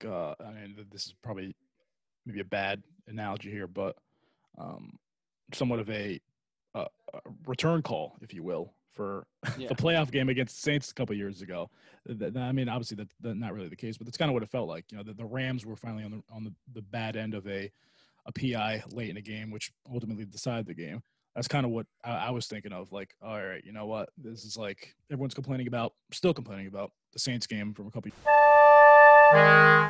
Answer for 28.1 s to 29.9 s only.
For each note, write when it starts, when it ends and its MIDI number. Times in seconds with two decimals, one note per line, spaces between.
28.27 29.63 74
28.27 29.29 81
29.32 29.82 51
29.32 29.82 56